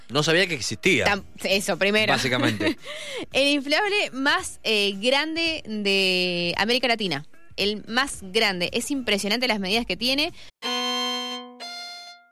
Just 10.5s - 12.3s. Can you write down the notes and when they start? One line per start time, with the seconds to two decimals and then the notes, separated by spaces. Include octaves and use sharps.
10.62 B3 C6
11.60 F5